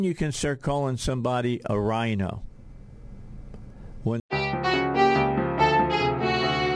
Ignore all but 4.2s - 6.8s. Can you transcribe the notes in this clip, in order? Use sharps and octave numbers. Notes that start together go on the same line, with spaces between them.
C#2 G4
F3
F#4
C#3
A#3 G4
C#2
F3
D2 A4
F3
G#4
C3
A3 F#4
D2